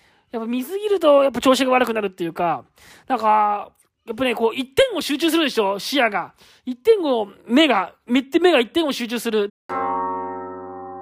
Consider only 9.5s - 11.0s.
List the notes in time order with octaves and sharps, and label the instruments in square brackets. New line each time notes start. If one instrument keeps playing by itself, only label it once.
[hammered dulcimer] F#2 C4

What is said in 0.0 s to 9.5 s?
やっぱ見すぎると、やっぱ調子が悪くなるっていうか、なんか、やっぱね、こう、一点を集中するでしょ視野が。一点を、目が、目って目が一点を集中する。